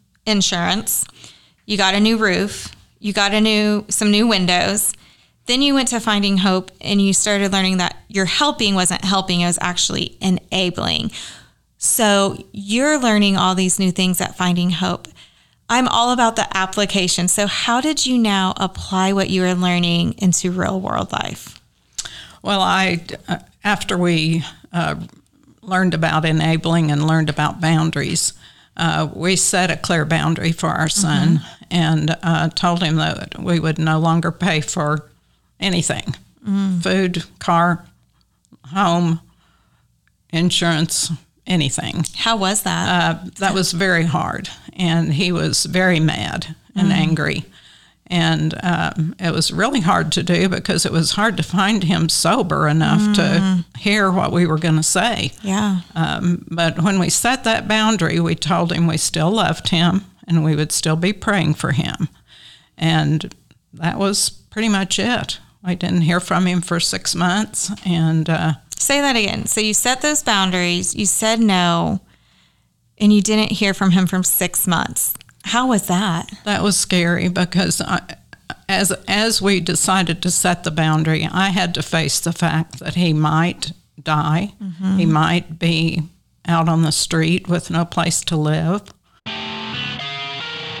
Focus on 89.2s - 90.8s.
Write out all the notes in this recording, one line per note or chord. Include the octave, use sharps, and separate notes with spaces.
A3 G4
C#2 B3
G#4 F5
E3 A#4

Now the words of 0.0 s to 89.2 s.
insurance, you got a new roof, you got a new some new windows, then you went to Finding Hope and you started learning that your helping wasn't helping, it was actually enabling. So you're learning all these new things at Finding Hope. I'm all about the application. So, how did you now apply what you were learning into real world life? Well, I, uh, after we uh, learned about enabling and learned about boundaries, uh, we set a clear boundary for our son mm-hmm. and uh, told him that we would no longer pay for anything mm. food, car, home, insurance, anything. How was that? Uh, that was very hard. And he was very mad and mm. angry. And um, it was really hard to do because it was hard to find him sober enough mm. to hear what we were going to say. Yeah. Um, but when we set that boundary, we told him we still loved him and we would still be praying for him. And that was pretty much it. I didn't hear from him for six months. And uh, say that again. So you set those boundaries, you said no, and you didn't hear from him for six months. How was that? That was scary because I, as as we decided to set the boundary, I had to face the fact that he might die. Mm-hmm. He might be out on the street with no place to live.